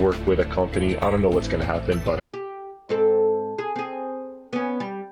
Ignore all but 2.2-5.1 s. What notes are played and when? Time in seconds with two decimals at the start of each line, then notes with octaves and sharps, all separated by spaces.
2.34 G4
2.89 G#2 C4 A4
3.58 G#4
3.76 C4 G#4
4.53 B3 C#4
4.80 G3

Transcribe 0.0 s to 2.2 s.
work with a company. I don't know what's going to happen, but